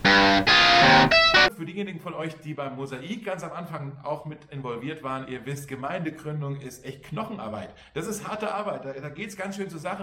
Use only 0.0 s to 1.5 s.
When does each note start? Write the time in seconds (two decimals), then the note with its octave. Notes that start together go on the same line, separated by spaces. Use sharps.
0.05 G2
0.47 F4 G#4
0.81 D#2 C3
1.12 E5
1.34 F#4 D5